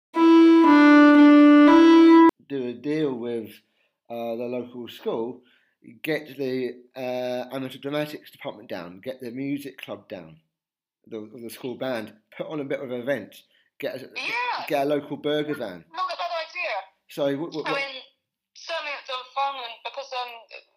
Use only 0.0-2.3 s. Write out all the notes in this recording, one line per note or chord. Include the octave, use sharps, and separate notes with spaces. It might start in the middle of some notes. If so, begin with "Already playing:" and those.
E4
D4
D4
E4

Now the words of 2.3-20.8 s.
do a deal with uh, the local school, get the uh, amateur dramatics department down, get the music club down, the, the school band, put on a bit of an event, get a, Yeah. get a local burger van. Not a bad idea. So, what, what, I mean, certainly at Dunfermline, because um,